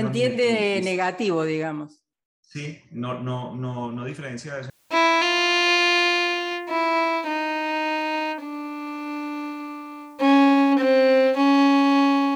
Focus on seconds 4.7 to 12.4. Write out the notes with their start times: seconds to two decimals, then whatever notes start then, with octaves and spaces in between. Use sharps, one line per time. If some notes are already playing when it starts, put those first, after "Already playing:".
4.92 E4
5.21 F4
6.68 E4
7.26 D#4
8.43 D4
10.20 C#4
10.78 C4
11.36 C#4